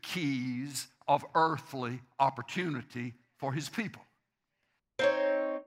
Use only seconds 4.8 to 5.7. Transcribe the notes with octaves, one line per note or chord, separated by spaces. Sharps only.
C4 D#4 C#5